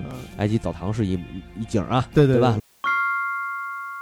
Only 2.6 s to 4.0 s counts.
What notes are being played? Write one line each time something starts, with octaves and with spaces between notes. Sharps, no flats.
C#6 F6 C7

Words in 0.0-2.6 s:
埃及澡堂是一一景啊，对对吧？